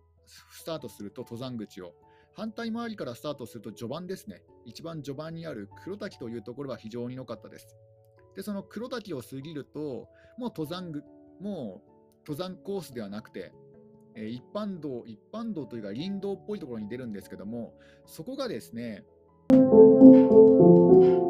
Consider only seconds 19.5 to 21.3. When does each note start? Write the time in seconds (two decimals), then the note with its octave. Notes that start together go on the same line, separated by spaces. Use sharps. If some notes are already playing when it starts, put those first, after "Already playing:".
Already playing: C4
19.72 A3
20.01 C4
20.30 A3
20.60 F3
20.89 F#4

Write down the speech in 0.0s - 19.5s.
スタートすると登山口を、反対回りからスタートすると序盤ですね、一番序盤にある黒滝というところは非常に良かったです。で、その黒滝を過ぎると、もう登山もう登山コースではなくて、え一般道、一般道というか林道っぽいところに出るんですけども、そこがですね、